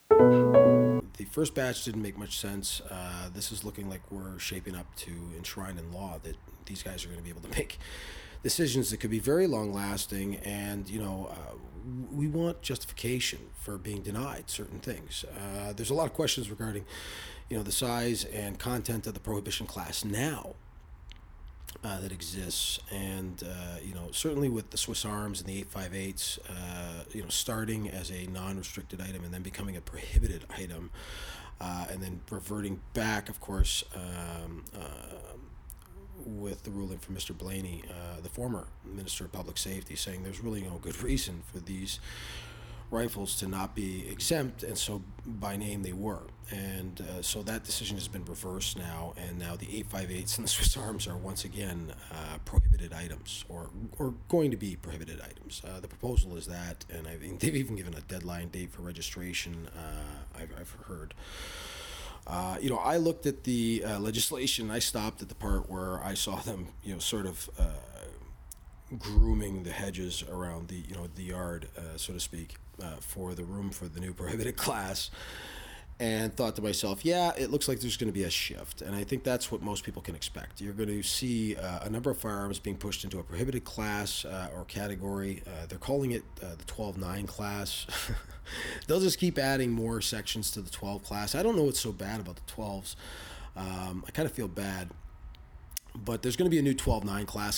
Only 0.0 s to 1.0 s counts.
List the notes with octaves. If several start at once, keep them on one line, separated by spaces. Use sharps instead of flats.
A4
B2 B4
A3
C#5
B2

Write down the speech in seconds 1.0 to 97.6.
the first batch didn't make much sense. Uh, this is looking like we're shaping up to enshrine in law that these guys are going to be able to make decisions that could be very long lasting and you know uh, we want justification for being denied certain things. Uh, there's a lot of questions regarding you know the size and content of the prohibition class now uh, that exists and uh, you know certainly with the Swiss Arms and the 858s uh, you know starting as a non-restricted item and then becoming a prohibited item uh, and then reverting back of course um, with the ruling from Mr. Blaney, uh, the former Minister of Public Safety, saying there's really no good reason for these rifles to not be exempt, and so by name they were. And uh, so that decision has been reversed now, and now the 858s and the Swiss Arms are once again uh, prohibited items, or, or going to be prohibited items. Uh, the proposal is that, and I they've even given a deadline date for registration, uh, I've, I've heard. Uh, you know, I looked at the uh, legislation. I stopped at the part where I saw them, you know, sort of uh, grooming the hedges around the, you know, the yard, uh, so to speak, uh, for the room for the new prohibited class and thought to myself, yeah, it looks like there's going to be a shift. And I think that's what most people can expect. You're going to see uh, a number of firearms being pushed into a prohibited class uh, or category. Uh, they're calling it uh, the 12 9 class. They'll just keep adding more sections to the 12 class. I don't know what's so bad about the 12s. Um, I kind of feel bad but there's going to be a new 12-9 class.